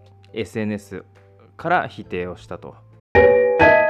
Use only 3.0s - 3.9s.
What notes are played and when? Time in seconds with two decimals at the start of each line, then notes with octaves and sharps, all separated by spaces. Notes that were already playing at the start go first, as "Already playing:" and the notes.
3.15 G4 B4 C#5 G#5 A#6 D7
3.60 D#5 E5 A5 G#6 B6 D#7